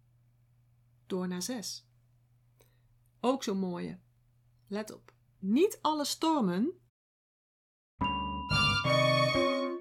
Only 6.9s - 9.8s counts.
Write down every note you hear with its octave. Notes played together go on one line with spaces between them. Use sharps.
D2 G3 C#4 B5 F7
G1 C#2 G#2 D6 F6
C3 D#3 D5 D#5 C#6
C4 C#4 F4 C#5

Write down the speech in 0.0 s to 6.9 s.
Door naar zes. Ook zo'n mooie. Let op. Niet alle stormen